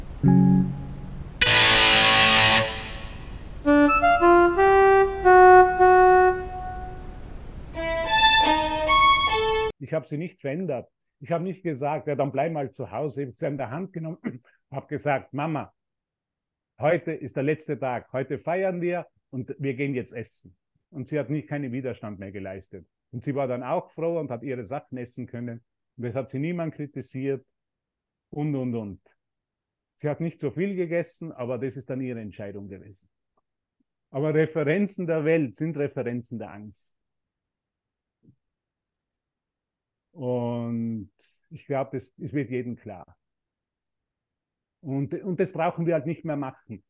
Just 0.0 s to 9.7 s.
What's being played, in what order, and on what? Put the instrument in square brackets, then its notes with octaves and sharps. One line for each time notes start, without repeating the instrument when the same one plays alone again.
[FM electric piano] C#3 F#3 G#5
[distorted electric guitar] A2 B4
[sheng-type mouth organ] D4
E6
F5
F4
G4
F#4
F#4
[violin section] E4
A5
D#4
C#6
A4